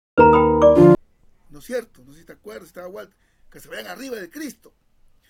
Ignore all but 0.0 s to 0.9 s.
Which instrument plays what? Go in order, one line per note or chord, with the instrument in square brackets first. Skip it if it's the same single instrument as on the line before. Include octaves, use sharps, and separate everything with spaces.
[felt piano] D#2 A#4 [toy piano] B4 A#5
[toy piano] G5 B5 D#6
D5 D6
[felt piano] D3 F3 [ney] F4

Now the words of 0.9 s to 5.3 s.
¿No es cierto? No sé si te acuerdas, estaba Walter. Que se vayan arriba de Cristo.